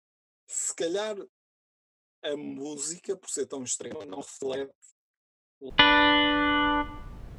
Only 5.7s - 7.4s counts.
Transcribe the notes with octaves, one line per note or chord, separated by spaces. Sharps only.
D4 B4